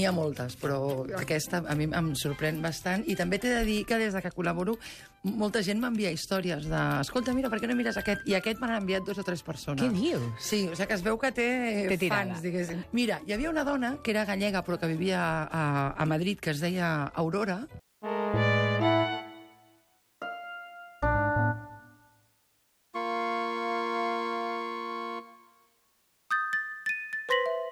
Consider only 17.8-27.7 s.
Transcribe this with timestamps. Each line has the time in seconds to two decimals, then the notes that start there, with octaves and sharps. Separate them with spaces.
18.04 G#3 A3 A#4
18.34 A2 B4 D5
18.80 A3 E4 F#5
20.22 F5
21.02 A#1 A#2 D4
21.14 G#2
21.36 A2 B3
22.95 A#3 F4 C#6
26.31 D#6 G6 A6
26.53 A6
26.86 A6 D#7
27.13 A6
27.29 B4 C5 C6 A#6 B6 F#7
27.46 E5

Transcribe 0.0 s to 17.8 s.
ha moltes, però aquesta a mi em sorprèn bastant. I també t'he de dir que des de que col·laboro, molta gent m'envia històries de... Escolta, mira, per què no mires aquest? I aquest me n'han enviat dos o tres persones. Què dius? Sí, o sigui que es veu que té, Té tirada. fans, diguéssim. Mira, hi havia una dona que era gallega però que vivia a, a Madrid, que es deia Aurora.